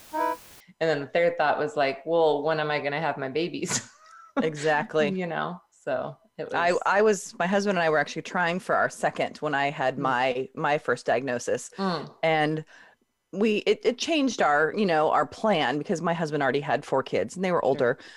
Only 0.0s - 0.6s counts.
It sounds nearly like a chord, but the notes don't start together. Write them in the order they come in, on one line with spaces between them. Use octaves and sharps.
D#4 E4 B4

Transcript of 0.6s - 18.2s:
And then the third thought was like, well, when am I going to have my babies? exactly. you know, so it was. I, I was, my husband and I were actually trying for our second when I had mm. my, my first diagnosis. Mm. And we, it, it changed our, you know, our plan because my husband already had four kids and they were older